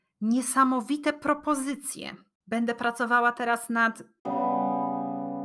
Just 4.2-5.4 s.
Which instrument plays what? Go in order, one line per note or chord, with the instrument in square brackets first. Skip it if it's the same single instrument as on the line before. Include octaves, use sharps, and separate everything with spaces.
[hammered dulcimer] C#3 G3 B3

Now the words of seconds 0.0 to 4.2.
niesamowite propozycje. Będę pracowała teraz nad